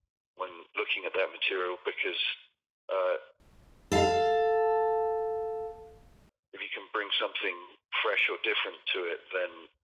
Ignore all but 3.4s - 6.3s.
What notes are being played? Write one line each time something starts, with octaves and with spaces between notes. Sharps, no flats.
A4 F5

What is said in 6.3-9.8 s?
if you can bring something fresh or different to it, then